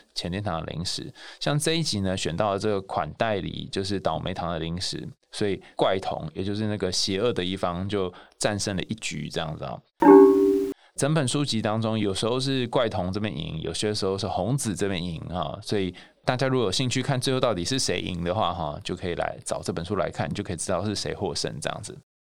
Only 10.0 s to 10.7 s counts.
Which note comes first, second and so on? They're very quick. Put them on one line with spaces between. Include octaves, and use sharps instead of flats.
E4 D4 G4 C#4